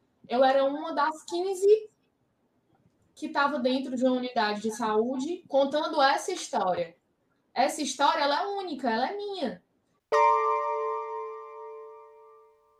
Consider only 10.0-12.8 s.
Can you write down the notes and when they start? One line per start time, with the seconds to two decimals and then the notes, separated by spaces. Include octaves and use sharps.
10.12 A4 D5 A#5 C6 D6